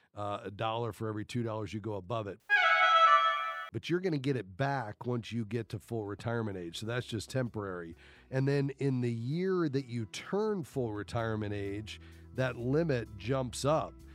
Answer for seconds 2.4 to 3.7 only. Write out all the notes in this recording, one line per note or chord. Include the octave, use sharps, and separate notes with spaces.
G#5
F#5
E5
F#5
E5
E5
D5